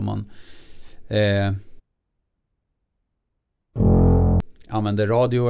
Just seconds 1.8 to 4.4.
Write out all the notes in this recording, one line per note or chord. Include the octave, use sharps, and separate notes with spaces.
F1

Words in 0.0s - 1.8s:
om man eh,